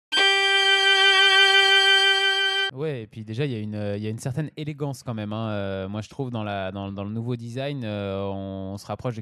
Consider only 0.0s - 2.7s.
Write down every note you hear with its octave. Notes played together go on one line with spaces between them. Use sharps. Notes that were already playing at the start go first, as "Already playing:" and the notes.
G4 G6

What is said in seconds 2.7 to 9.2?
Ouais, et puis déjà, il y, a une, euh, y a une certaine élégance quand même. hein. Euh, moi, je trouve dans, la, dans, le nouveau design, euh, on se rapproche de